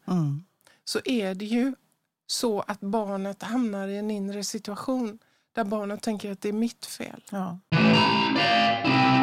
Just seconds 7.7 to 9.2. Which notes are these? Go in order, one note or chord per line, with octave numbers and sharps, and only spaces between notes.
E3 A3
E4 A#5
D5 F5
C4 E4